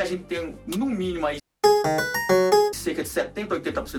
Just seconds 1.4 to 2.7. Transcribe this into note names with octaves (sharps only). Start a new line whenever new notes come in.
G#4
D#3
B4
A#5
F#3
G#4